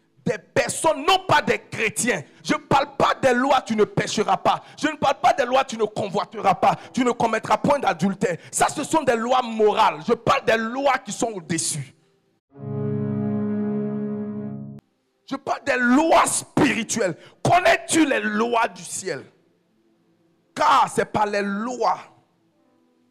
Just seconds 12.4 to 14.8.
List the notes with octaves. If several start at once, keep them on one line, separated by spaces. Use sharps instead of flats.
A2 C#3 G#3